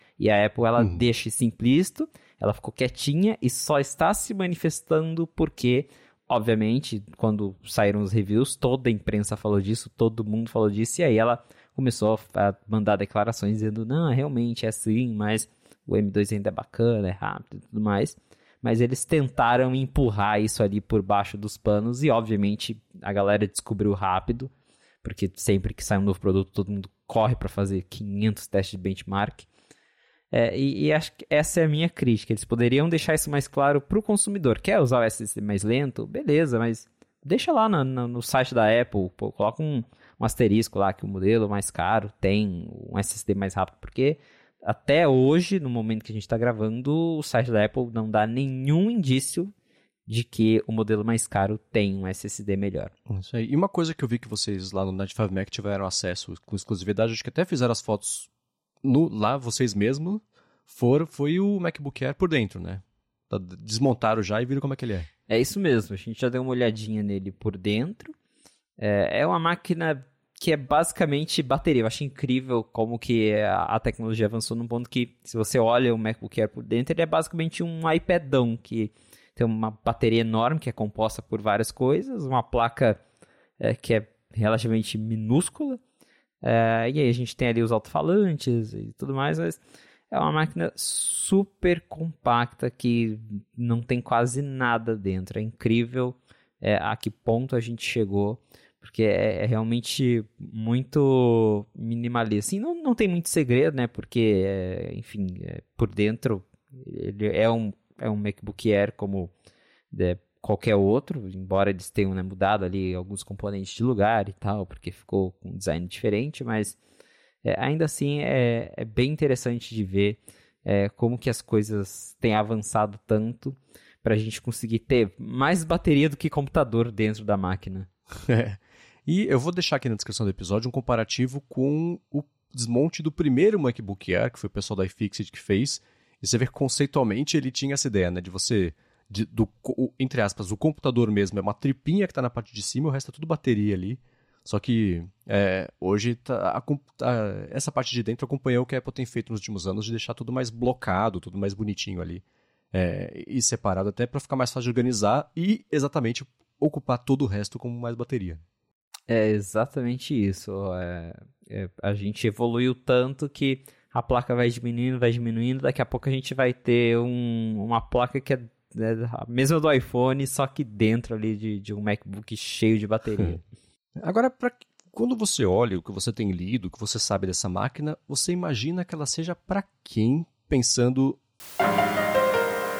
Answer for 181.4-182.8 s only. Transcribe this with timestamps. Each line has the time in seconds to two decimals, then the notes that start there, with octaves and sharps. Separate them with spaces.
181.60 A#1 G#2 G3 F5
181.78 F5
181.97 D#5
182.15 C5
182.34 A#4